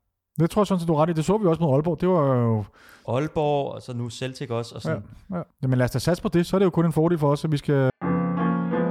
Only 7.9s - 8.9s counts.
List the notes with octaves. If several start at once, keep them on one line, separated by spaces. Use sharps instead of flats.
F2 C#3 F3 B3
F3 A#3 C#4
F3 G#3 B3